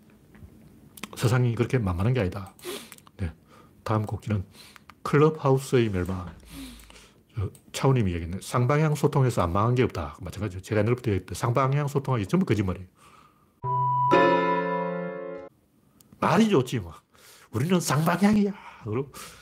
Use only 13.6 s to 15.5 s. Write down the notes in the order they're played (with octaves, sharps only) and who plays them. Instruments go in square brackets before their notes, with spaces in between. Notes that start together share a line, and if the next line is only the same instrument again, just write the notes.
[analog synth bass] C3 [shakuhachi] B5
[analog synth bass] F3 [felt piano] C#4 F4 D#7 [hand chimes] A4 C5 E6